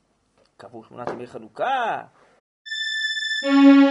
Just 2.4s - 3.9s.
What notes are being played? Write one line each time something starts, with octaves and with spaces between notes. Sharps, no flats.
A6
C#4